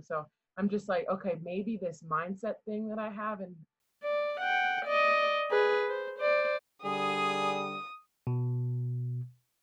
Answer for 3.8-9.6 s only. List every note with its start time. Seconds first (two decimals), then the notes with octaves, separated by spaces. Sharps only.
4.03 D5
4.40 F#5 G5
4.86 D5 D#5
5.51 G#4 B4
5.90 C5
6.19 C5 D5
6.84 D3 G3 G#4 D#6
8.27 B2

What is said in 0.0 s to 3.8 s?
So I'm just like, okay, maybe this mindset thing that I have and